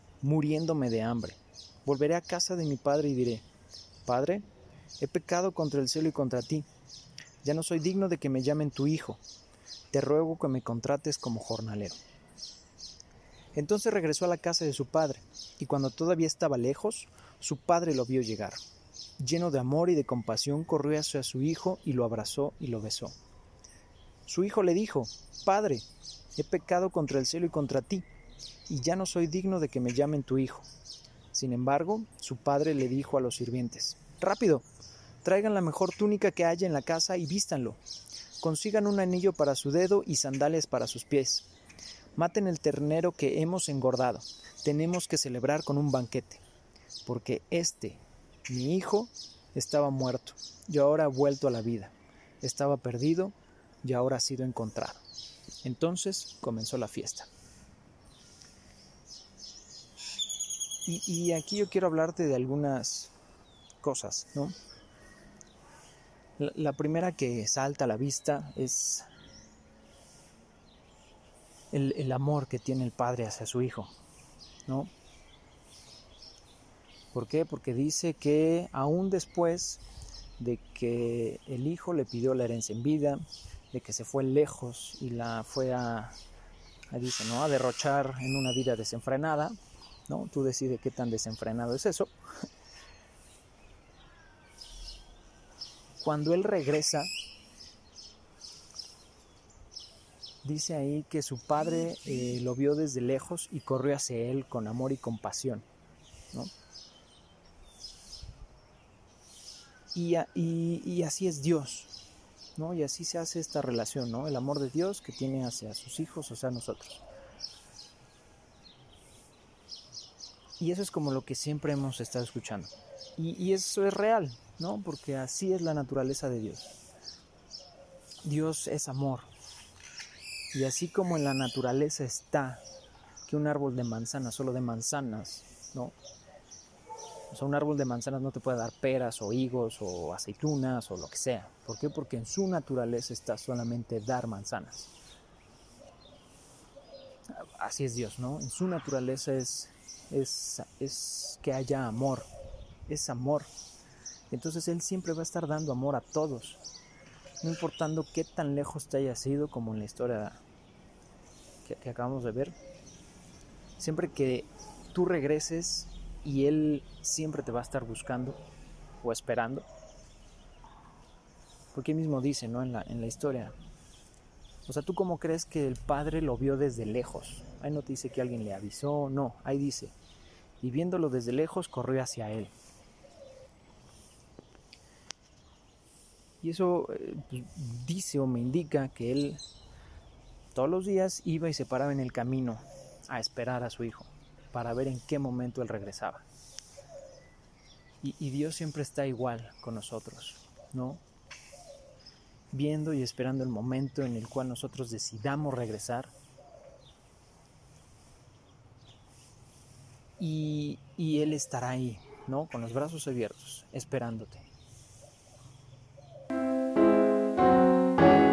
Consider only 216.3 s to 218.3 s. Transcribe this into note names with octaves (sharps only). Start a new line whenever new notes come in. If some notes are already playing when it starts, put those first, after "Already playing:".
Already playing: C4 E4 C5
G#3 C4 E4
F#3 C4 F#4
E3 G#3 C#4 F#4 C#5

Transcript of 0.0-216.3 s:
muriéndome de hambre. Volveré a casa de mi padre y diré, Padre, he pecado contra el cielo y contra ti. Ya no soy digno de que me llamen tu hijo. Te ruego que me contrates como jornalero. Entonces regresó a la casa de su padre, y cuando todavía estaba lejos, su padre lo vio llegar. Lleno de amor y de compasión, corrió hacia su hijo y lo abrazó y lo besó. Su hijo le dijo, Padre, he pecado contra el cielo y contra ti, y ya no soy digno de que me llamen tu hijo. Sin embargo, su padre le dijo a los sirvientes, Rápido, traigan la mejor túnica que haya en la casa y vístanlo. Consigan un anillo para su dedo y sandalias para sus pies Maten el ternero que hemos engordado. Tenemos que celebrar con un banquete. Porque este, mi hijo, estaba muerto y ahora ha vuelto a la vida. Estaba perdido y ahora ha sido encontrado. Entonces comenzó la fiesta. Y, aquí yo quiero hablarte de algunas cosas, ¿no? la primera que salta a la vista es el, amor que tiene el padre hacia su hijo, ¿no? ¿Por qué? Porque dice que aún después de que el hijo le pidió la herencia en vida, de que se fue lejos y la fue a, dice, ¿no? a derrochar en una vida desenfrenada, ¿no? Tú decides qué tan desenfrenado es eso. Cuando él regresa, dice ahí que su padre eh, lo vio desde lejos y corrió hacia él con amor y compasión. ¿no? Y, así es Dios, ¿no? Y así se hace esta relación, ¿no? El amor de Dios que tiene hacia sus hijos, o sea, nosotros. Y eso es como lo que siempre hemos estado escuchando. Y, y eso es real, ¿no? Porque así es la naturaleza de Dios. Dios es amor, y así como en la naturaleza está que un árbol de manzanas, solo de manzanas, ¿no? O sea, un árbol de manzanas no te puede dar peras o higos o aceitunas o lo que sea. ¿Por qué? Porque en su naturaleza está solamente dar manzanas. Así es Dios, ¿no? En su naturaleza es, es, es que haya amor, es amor. Entonces Él siempre va a estar dando amor a todos, no importando qué tan lejos te haya sido como en la historia que, acabamos de ver. Siempre que tú regreses y Él siempre te va a estar buscando o esperando. Porque mismo dice, ¿no? En la, en la historia. O sea, ¿tú cómo crees que el Padre lo vio desde lejos? Ahí no te dice que alguien le avisó, no, ahí dice. Y viéndolo desde lejos, corrió hacia Él. Y eso eh, dice o me indica que él todos los días iba y se paraba en el camino a esperar a su hijo para ver en qué momento él regresaba. Y, Dios siempre está igual con nosotros, ¿no? Viendo y esperando el momento en el cual nosotros decidamos regresar. Y, y Él estará ahí, ¿no? Con los brazos abiertos, esperándote.